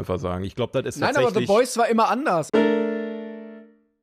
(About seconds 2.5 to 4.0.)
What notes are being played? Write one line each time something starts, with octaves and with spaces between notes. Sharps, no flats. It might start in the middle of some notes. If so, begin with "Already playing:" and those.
A3 D4 A#4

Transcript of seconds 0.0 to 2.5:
einfach sagen. Ich glaube, das ist Nein, aber. The Boys war immer anders.